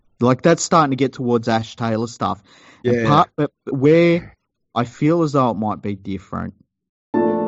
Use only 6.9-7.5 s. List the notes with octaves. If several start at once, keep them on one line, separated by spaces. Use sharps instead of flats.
A#2 F3 A3 D4 A5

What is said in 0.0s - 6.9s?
Like that's starting to get towards Ash Taylor stuff. Yeah, part, but where I feel as though it might be different